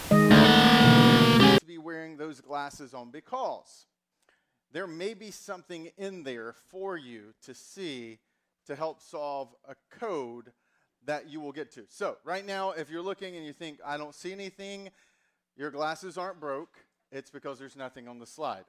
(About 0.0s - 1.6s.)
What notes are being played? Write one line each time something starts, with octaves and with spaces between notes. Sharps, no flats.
D#3 G#3 D#5
D2 A3
A#3 F#5
B2 D3 E3
G#3 C#4 G4 G#5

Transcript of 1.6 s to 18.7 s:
to be wearing those glasses on because there may be something in there for you to see to help solve a code that you will get to. So, right now, if you're looking and you think, I don't see anything, your glasses aren't broke. It's because there's nothing on the slide,